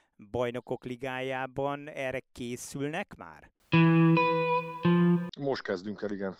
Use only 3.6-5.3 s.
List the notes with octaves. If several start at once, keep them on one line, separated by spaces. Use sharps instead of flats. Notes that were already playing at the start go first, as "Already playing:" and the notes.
E3
B4
F3